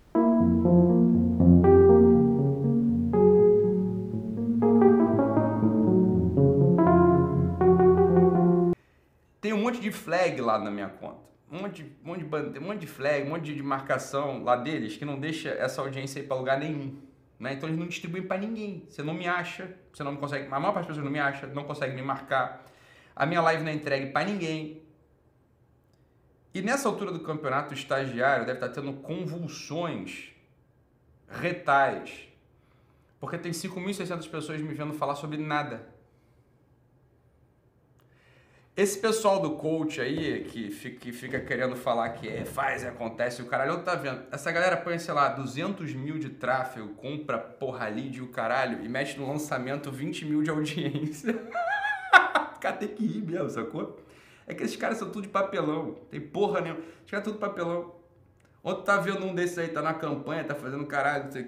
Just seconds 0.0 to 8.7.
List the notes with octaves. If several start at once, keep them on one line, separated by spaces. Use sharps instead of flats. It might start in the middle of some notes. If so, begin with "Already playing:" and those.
A#3 E4
F2
F3
A#3
F2
F2
F2 G4
A#3
C#3
C#3
A#3
F2
F#3 G#4
A2
F#3
A2
A2
A#3
A#3 G#4
G4
A2
E4
A2
C#4
A2 D#4
A2
F#3
F2
C#3
F3
E4
F2 F4
C#3
F2
F3 F#4
F#4
F2
G4
F3
F#4
F3 F4